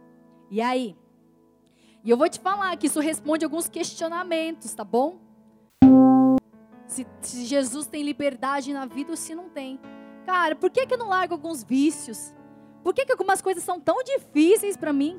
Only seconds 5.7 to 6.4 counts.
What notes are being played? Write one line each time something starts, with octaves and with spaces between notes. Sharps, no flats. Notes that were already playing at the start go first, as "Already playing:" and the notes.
C4